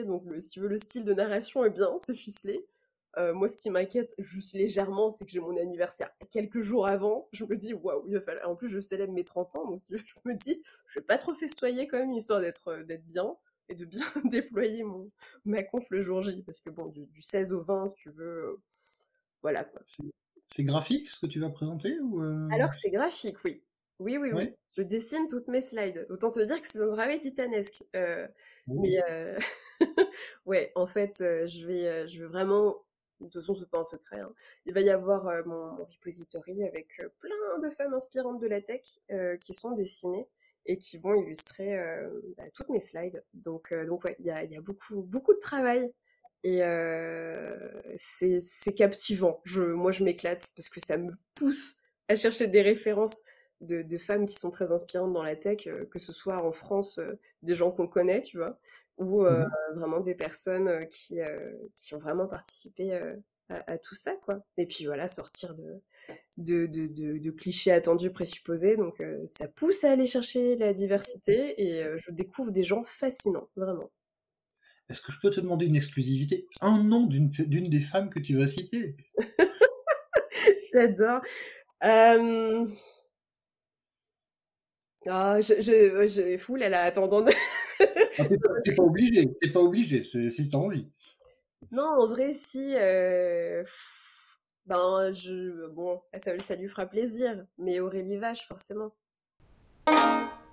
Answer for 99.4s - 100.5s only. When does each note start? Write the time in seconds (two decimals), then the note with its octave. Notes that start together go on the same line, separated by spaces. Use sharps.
99.87 D#4
99.92 C#3
99.97 A#3